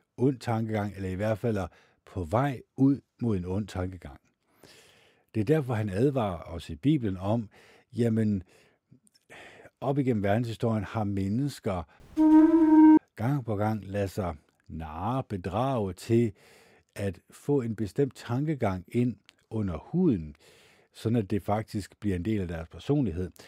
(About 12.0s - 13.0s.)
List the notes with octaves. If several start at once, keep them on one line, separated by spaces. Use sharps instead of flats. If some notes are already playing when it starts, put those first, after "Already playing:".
D#4
D#4
E4
D#4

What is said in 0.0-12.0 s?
ond tankegang, eller i hvert fald på vej ud mod en ond tankegang. Det er derfor, han advarer os i Bibelen om, jamen, op igennem verdenshistorien har mennesker